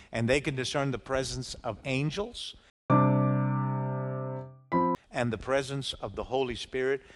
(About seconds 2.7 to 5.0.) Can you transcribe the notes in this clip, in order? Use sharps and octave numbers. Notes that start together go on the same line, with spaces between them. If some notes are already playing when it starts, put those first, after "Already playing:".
C3 G3 D4 D6
F3 C4 B5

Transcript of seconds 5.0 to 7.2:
and the presence of the Holy Spirit